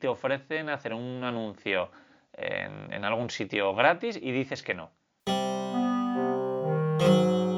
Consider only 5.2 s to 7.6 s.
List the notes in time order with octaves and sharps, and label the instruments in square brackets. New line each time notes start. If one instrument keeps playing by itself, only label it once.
[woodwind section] C3 [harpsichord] G3
[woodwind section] B3
C3
D#3
[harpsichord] F3
[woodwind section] G#2 [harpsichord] F#3